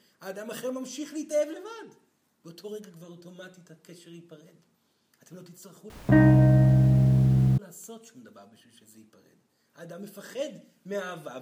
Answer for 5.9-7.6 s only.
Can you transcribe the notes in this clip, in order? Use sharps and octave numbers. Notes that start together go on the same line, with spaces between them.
C2 D#4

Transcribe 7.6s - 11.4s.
לעשות שום דבר בשביל שזה ייפרד. האדם מפחד מאהבה,